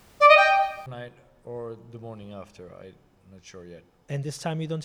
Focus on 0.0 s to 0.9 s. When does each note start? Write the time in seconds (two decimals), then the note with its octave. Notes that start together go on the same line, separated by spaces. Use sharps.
0.20 D5
0.29 D#5
0.37 G5